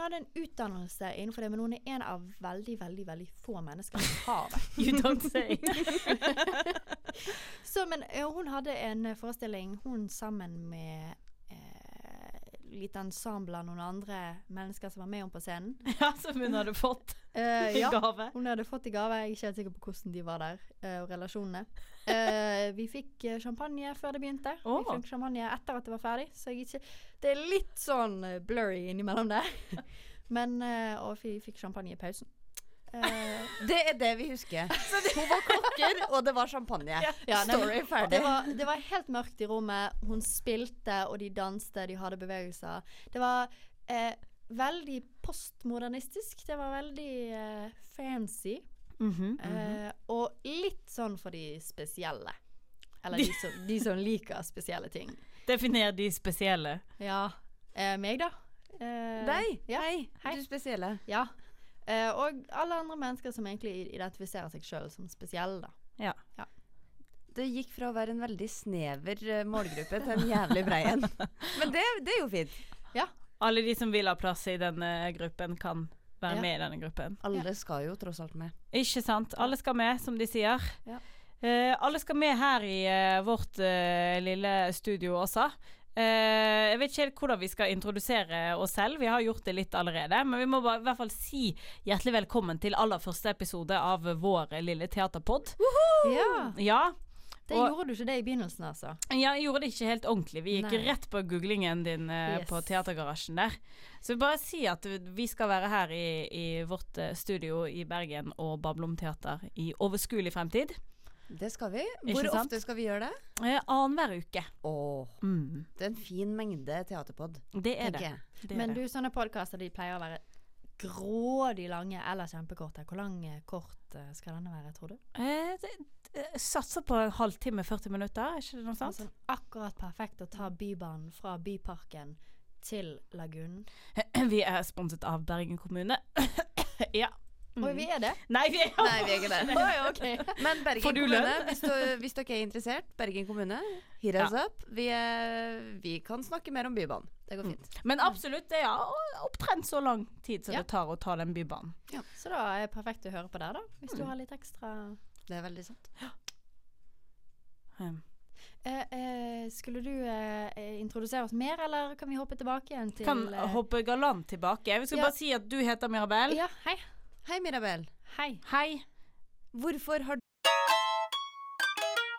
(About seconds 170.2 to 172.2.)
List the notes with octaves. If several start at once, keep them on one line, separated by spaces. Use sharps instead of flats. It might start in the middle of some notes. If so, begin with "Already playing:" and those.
C#5 E5 A#5 D#6
E5 A5 C6 G6
C#6
D6 G6
G#4 E5
A#4